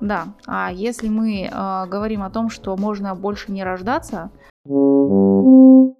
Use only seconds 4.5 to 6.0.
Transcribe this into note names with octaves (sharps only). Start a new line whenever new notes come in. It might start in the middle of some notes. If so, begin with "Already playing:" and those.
C#3
G2
C4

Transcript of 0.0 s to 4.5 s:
Да, а если мы говорим о том, что можно больше не рождаться,